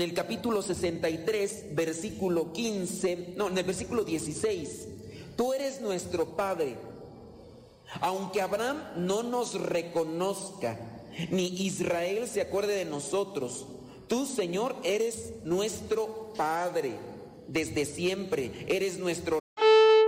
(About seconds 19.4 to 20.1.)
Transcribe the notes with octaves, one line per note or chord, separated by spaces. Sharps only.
A4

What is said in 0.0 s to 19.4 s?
el capítulo 63, versículo 15, no, en el versículo 16, tú eres nuestro Padre. Aunque Abraham no nos reconozca, ni Israel se acuerde de nosotros, tú, Señor, eres nuestro Padre desde siempre, eres nuestro